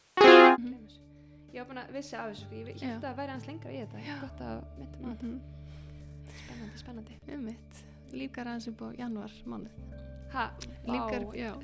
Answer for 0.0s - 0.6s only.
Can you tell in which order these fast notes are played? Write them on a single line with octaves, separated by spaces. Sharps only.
F#4 G#4 C4 F4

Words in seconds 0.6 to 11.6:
ekki gleyma þessu. Ég var búin að vissi af þessu, sko, ég held að það væri hans lengra í þetta. Gott að mynda maður Mhm. Spennandi, spennandi líkar aðeins upp á janúar mánuð Ha, Líkar, vá, já.